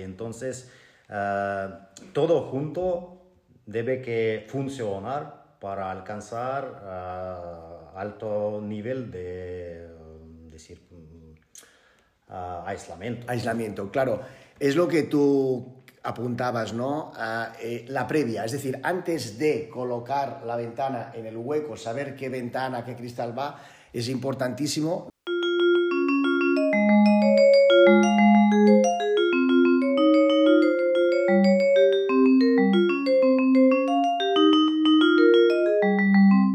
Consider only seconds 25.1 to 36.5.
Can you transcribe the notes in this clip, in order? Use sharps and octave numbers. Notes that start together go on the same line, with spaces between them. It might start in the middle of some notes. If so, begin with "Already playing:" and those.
F4
F4
F4
F4
C#4
C#4
F4
C#4
D#5
G#3
G#3
D#5
C#5
C#5
C#5
F4
G#3
F5
G#3
G#3
G#4
C5
F5
G#4
F4
C4
F4
C4
C#5
D#4
C#5
D#4
F4
C5
C5
F4
C#5
G3
C#5
C#5
G4
G4
C4
C4
A#4
G3
F4
C#4
C5
C4
C4
C5
C#4
F5
F5
G4
D#4
D#4
D#4
D#4
F4
A#4
F4
D#5
G#4
G3
G3
G3
C4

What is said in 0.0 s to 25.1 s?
Y entonces, eh, todo junto debe que funcionar para alcanzar uh, alto nivel de, decir, aislamiento. Aislamiento, claro. Es lo que tú apuntabas, ¿no? Eh, la previa, es decir, antes de colocar la ventana en el hueco, saber qué ventana, qué cristal va, es importantísimo